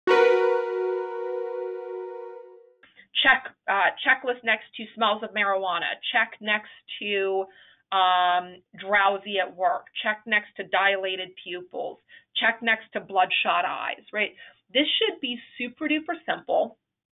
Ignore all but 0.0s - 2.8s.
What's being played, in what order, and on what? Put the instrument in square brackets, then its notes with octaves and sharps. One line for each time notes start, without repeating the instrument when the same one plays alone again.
[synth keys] F#4 A#4 B4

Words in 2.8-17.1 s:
Check uh, checklist next to smells of marijuana. Check next to um, drowsy at work. Check next to dilated pupils. Check next to bloodshot eyes. Right. This should be super duper simple.